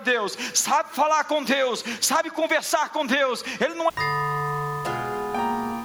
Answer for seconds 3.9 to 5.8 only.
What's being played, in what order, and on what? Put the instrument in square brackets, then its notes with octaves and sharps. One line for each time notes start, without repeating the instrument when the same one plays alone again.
[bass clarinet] D3 [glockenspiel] B5 D#6 A6 [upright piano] A#6 C7
[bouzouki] B2 G#3 F4
[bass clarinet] A#3 [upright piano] G5 A#5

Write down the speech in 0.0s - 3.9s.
Deus, sabe falar com Deus, sabe conversar com Deus. Ele não